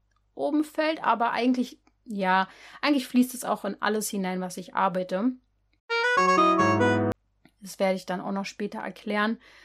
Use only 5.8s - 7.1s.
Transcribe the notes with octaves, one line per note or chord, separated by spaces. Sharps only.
A#4
B4
F#3 C#5
C#5
E4 D#5
G#2 C#5
B3 B4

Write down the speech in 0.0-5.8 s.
Umfeld, aber eigentlich, ja, eigentlich fließt es auch in alles hinein, was ich arbeite.